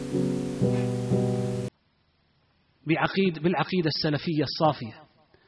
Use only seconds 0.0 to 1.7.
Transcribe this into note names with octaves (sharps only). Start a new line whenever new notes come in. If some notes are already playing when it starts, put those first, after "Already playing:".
Already playing: C#3 F#3 B3
C#3 F#3 B3
B2 G3 B3
B2 G3 B3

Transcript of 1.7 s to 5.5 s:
بعقيد بالعقيدة السلفية الصافية